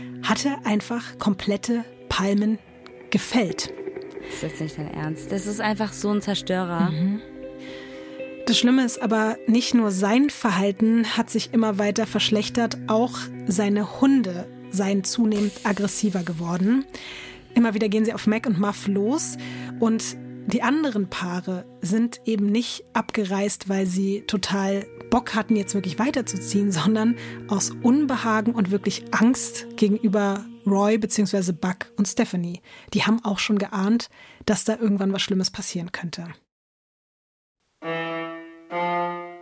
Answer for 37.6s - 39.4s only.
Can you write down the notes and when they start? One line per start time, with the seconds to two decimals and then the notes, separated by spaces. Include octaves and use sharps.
37.83 E3
38.72 F3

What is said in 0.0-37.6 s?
hat er einfach komplette Palmen gefällt. Das ist jetzt nicht dein Ernst. Das ist einfach so ein Zerstörer. Das Schlimme ist aber, nicht nur sein Verhalten hat sich immer weiter verschlechtert, auch seine Hunde seien zunehmend aggressiver geworden. Immer wieder gehen sie auf Mac und Muff los und die anderen Paare sind eben nicht abgereist, weil sie total Bock hatten, jetzt wirklich weiterzuziehen, sondern aus Unbehagen und wirklich Angst gegenüber Roy bzw. Buck und Stephanie. Die haben auch schon geahnt, dass da irgendwann was Schlimmes passieren könnte.